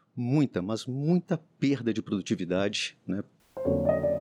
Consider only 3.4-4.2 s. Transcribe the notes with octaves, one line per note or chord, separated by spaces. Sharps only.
C5
F2 D3 F#3 A#3 C#4 C#5
D5
D#5
D5